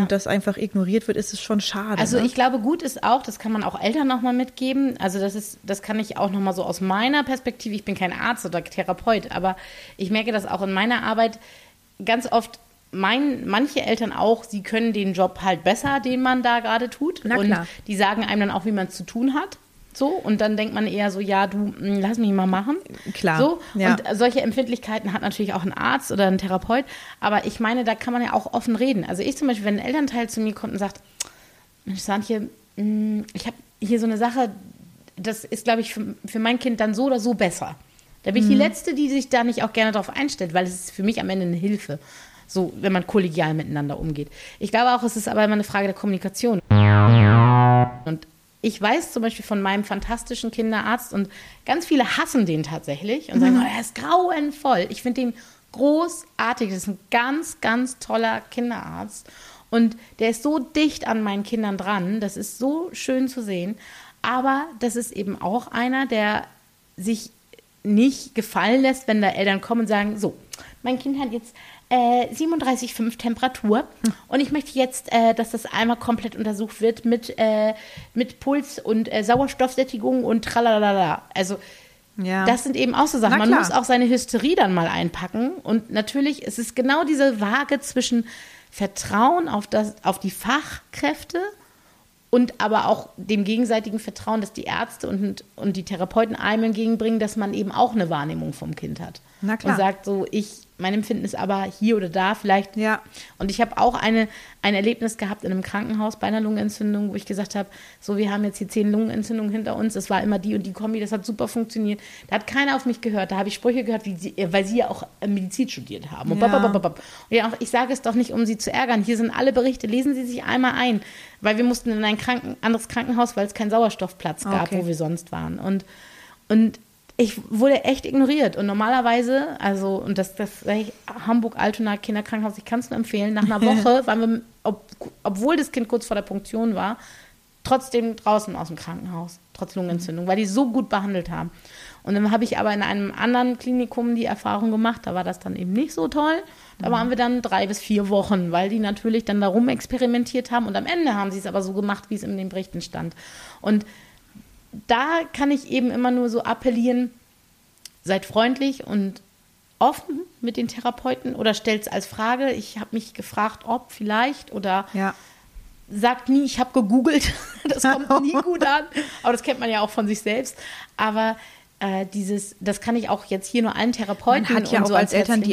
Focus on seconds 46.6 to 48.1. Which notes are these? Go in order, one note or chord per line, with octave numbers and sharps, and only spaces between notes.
G#2
A#2
G#2
A#2
B2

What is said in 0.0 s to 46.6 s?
und das einfach ignoriert wird, ist es schon schade. Also ne? ich glaube, gut ist auch, das kann man auch Eltern nochmal mitgeben. Also das ist, das kann ich auch nochmal so aus meiner Perspektive, ich bin kein Arzt oder Therapeut, aber ich merke das auch in meiner Arbeit ganz oft. Mein, manche Eltern auch, sie können den Job halt besser, den man da gerade tut. Na und klar. die sagen einem dann auch, wie man es zu tun hat. So, und dann denkt man eher so, ja, du, mh, lass mich mal machen. Klar, So, ja. und solche Empfindlichkeiten hat natürlich auch ein Arzt oder ein Therapeut. Aber ich meine, da kann man ja auch offen reden. Also ich zum Beispiel, wenn ein Elternteil zu mir kommt und sagt, Mensch, Santje, mh, ich habe hier so eine Sache, das ist, glaube ich, für, für mein Kind dann so oder so besser. Da bin ich die Letzte, die sich da nicht auch gerne darauf einstellt, weil es ist für mich am Ende eine Hilfe. So, wenn man kollegial miteinander umgeht. Ich glaube auch, es ist aber immer eine Frage der Kommunikation.